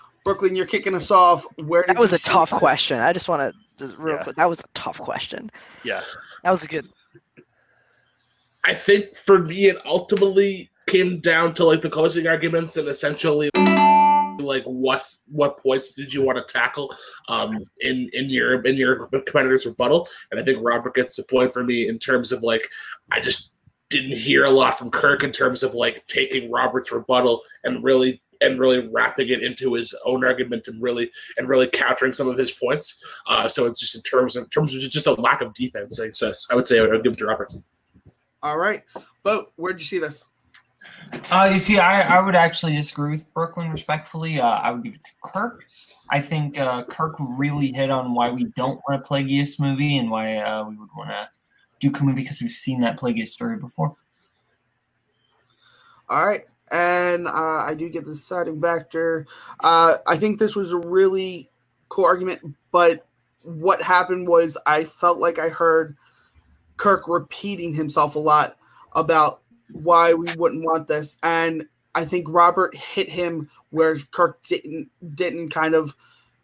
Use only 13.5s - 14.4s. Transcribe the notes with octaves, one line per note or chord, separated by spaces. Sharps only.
G3 C#4 D4 F#4
E4
D4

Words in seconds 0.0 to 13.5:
Brooklyn, you're kicking us off. Where That was a see- tough question. I just want to just real Yeah. quick. That was a tough question. Yeah. That was a good. I think for me, it ultimately came down to like the closing arguments and essentially